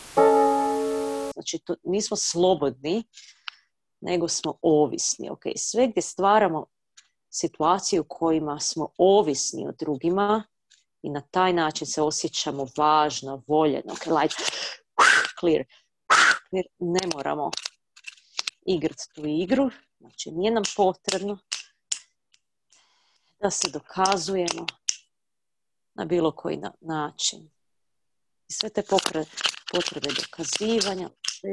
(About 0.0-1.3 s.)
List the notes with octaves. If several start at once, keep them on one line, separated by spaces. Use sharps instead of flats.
C#4 A4 D#5 A5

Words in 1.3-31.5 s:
Znači, to, nismo slobodni, nego smo ovisni. Ok, sve gdje stvaramo situacije u kojima smo ovisni od drugima i na taj način se osjećamo važno, voljeno. Okay, like, clear jer ne moramo igrati tu igru, znači nije nam potrebno da se dokazujemo na bilo koji način. I sve te potrebe dokazivanja,